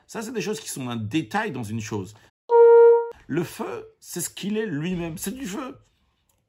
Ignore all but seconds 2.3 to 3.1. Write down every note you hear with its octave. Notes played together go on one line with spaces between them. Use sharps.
A#4